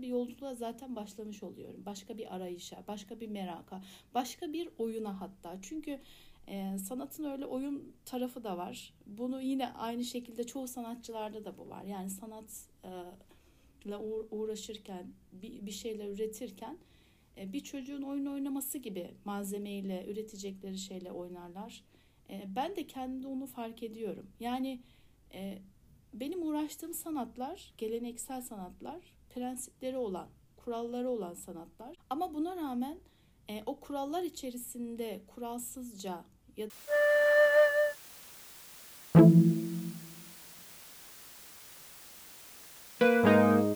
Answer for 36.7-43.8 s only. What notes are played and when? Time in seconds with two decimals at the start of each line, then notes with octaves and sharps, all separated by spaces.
36.88 D5
39.15 E3 F3 A3 E4
43.01 A#3 B4
43.23 G#2 G#3 D#4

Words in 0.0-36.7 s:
bir yolculuğa zaten başlamış oluyorum. Başka bir arayışa, başka bir meraka, başka bir oyuna hatta. Çünkü e, sanatın öyle oyun tarafı da var. Bunu yine aynı şekilde çoğu sanatçılarda da bu var. Yani sanat e, uğraşırken, bir, bir şeyler üretirken e, bir çocuğun oyun oynaması gibi malzemeyle, üretecekleri şeyle oynarlar. E, ben de kendimde onu fark ediyorum. Yani benim uğraştığım sanatlar, geleneksel sanatlar, prensipleri olan, kuralları olan sanatlar. Ama buna rağmen o kurallar içerisinde kuralsızca ya